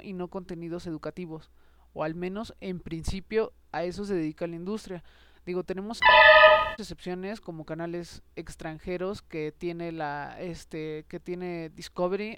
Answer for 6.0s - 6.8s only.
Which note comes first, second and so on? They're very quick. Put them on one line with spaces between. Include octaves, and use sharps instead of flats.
B5 A5 D#5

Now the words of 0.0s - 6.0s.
y no contenidos educativos, o al menos en principio a eso se dedica la industria. Digo, tenemos